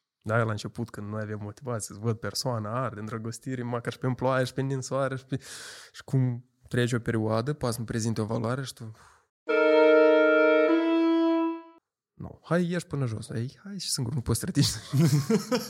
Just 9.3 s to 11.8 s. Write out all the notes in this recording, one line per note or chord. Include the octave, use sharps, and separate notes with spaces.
D#4 A4 A#4
E4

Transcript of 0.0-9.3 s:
Da, la început, când noi avem motivație, să văd persoana arde, îndrăgostire, măcar și pe ploaie, și pe ninsoare, și, pe... și cum trece o perioadă, poate să-mi prezinte o valoare și tu,